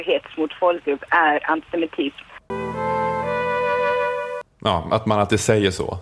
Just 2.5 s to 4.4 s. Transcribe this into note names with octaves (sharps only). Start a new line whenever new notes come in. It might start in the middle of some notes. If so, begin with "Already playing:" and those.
Already playing: E2 B2 A3 G4 B4
A4 C5
B4 D5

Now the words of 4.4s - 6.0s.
Ja, att man alltid säger så.